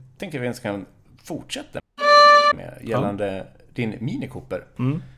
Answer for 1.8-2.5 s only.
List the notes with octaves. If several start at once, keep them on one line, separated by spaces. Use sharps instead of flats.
D5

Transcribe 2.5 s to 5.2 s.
med gällande din Mini Cooper. Mm.